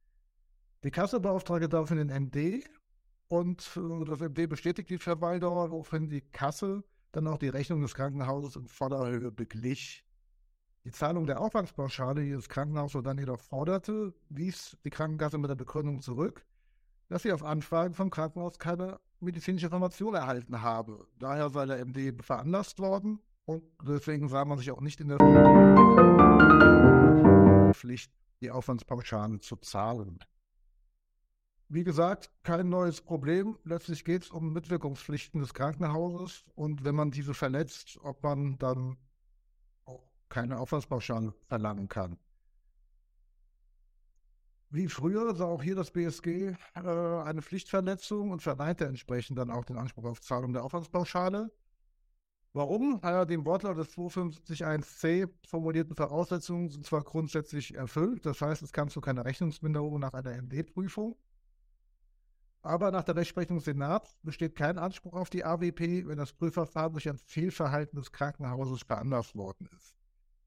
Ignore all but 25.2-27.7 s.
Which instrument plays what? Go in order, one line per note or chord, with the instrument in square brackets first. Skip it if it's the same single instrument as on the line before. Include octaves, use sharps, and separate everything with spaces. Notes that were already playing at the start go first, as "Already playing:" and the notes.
Already playing: [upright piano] C2 D3 A#5
C2
A#5
G3
A#3 C6
F3 D#6
D2 D6
D#3 F6
D#6
F2 F6
C3
D#3
G2
G2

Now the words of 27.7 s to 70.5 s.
Pflicht, die Aufwandspauschale zu zahlen. Wie gesagt, kein neues Problem. Letztlich geht es um Mitwirkungspflichten des Krankenhauses und wenn man diese verletzt, ob man dann keine Aufwandspauschale verlangen kann. Wie früher sah auch hier das BSG äh, eine Pflichtverletzung und verneinte entsprechend dann auch den Anspruch auf Zahlung der Aufwandspauschale. Warum? Naja, dem Wortlaut des 251c formulierten Voraussetzungen sind zwar grundsätzlich erfüllt, das heißt, es kam zu keiner Rechnungsminderung nach einer MD-Prüfung, aber nach der Rechtsprechung Senats besteht kein Anspruch auf die AWP, wenn das Prüfverfahren durch ein Fehlverhalten des Krankenhauses veranlasst worden ist.